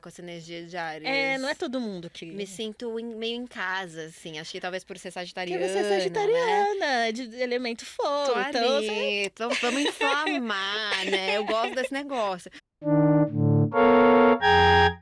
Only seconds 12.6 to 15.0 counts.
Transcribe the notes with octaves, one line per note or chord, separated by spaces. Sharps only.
D#3 D4
A2 D3
B3 A4 A#4 C#5 F5
F2 G#4 G5 A#5 G#6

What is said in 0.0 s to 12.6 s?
com essa energia de Ares. É, não é todo mundo que. Me sinto em, meio em casa, assim. Acho que talvez por ser sagitariana. Porque você é sagitariana, né? de elemento fogo. Tô então, ali, tô, vamos inflamar, né? Eu gosto desse negócio.